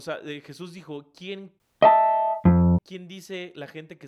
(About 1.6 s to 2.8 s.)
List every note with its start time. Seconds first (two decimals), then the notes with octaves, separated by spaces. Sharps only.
1.82 D#5 E5 A5
2.45 F2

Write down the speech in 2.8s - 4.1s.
¿quién dice la gente que